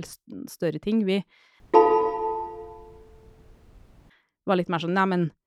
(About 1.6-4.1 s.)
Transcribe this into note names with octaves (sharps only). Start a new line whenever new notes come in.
F4 A4 F5 A5 B5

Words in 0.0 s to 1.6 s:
større ting, vi